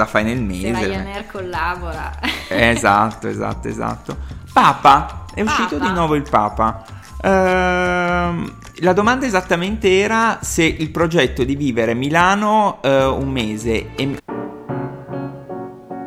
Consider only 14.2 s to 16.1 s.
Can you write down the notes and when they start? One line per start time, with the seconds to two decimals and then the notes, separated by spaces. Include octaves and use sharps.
14.28 B1 A#2 G3 A#3 D4
14.69 C#2 B2 F#3 C#4
15.08 C#2 B2 F#3 C#4
15.49 A#2 F#3 C#4 F#4
15.90 A#2 F#3 C#4 F#4